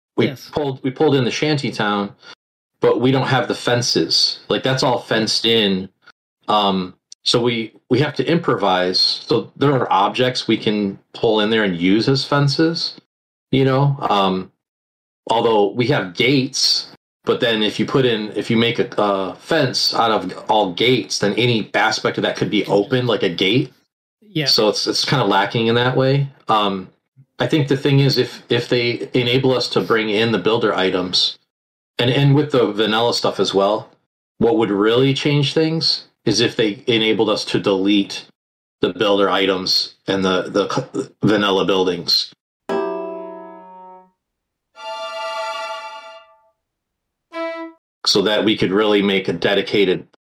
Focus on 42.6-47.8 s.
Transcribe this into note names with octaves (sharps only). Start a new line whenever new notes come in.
F#3 E4 G4
E5 A5 D6 F6
E4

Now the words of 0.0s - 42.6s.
we Yes. pulled we pulled in the shanty town, but we don't have the fences. Like that's all fenced in. Um, so we we have to improvise. So there are objects we can pull in there and use as fences. You know, um, although we have gates. But then, if you put in, if you make a uh, fence out of all gates, then any aspect of that could be open, like a gate. yeah. So it's it's kind of lacking in that way. Um, I think the thing is if if they enable us to bring in the builder items, and and with the vanilla stuff as well, what would really change things is if they enabled us to delete the builder items and the the vanilla buildings,